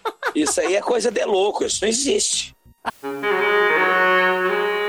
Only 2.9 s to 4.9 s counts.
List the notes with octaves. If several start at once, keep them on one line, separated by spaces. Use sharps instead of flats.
C#3
G#3
F#3
G#3
D#3
F#3
F#3
G#3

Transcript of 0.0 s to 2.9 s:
Isso aí é coisa de louco, isso não existe.